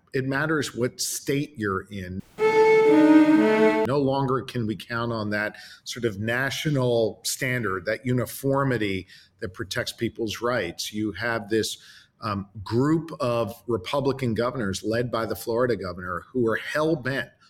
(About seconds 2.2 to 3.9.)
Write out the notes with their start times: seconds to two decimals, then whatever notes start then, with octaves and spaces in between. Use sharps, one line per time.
2.41 A4
2.87 D4 D#4
3.39 A3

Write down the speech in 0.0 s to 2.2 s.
It matters what state you're in.